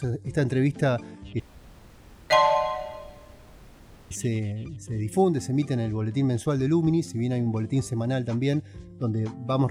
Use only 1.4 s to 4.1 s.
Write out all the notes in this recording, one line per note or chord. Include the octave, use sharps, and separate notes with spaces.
D5 D#5 F#5 A5 C6